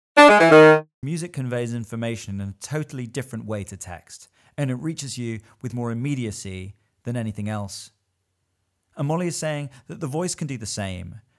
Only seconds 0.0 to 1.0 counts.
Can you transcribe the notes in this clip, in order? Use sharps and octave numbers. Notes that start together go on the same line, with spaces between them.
D4
G#3
E3
D#3